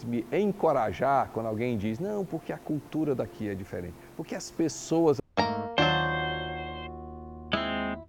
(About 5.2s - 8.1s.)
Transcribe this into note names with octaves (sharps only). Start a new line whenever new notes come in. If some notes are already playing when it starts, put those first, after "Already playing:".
G#2 A3 A#3 A#4 A#5
D#2 F#3 D4 F4 F#4 C5
G#3 C4 E4